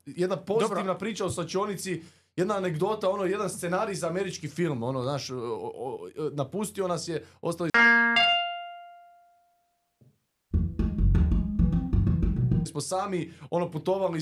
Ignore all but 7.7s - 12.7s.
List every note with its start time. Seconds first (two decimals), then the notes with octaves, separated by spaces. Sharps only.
7.74 A#3
8.16 F5
10.54 E2
10.79 G#3
10.98 F#1
11.15 D#2
11.31 G#3
11.59 E3
11.72 C4
11.93 G2
12.07 E2
12.22 G3
12.36 B2
12.51 D#3